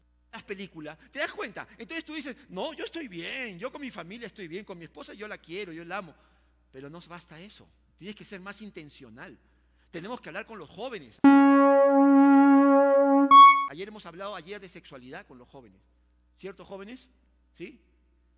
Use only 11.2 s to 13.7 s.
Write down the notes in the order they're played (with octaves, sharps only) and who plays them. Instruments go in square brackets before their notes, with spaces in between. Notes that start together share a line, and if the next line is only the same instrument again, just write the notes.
[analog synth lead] C#4
C#6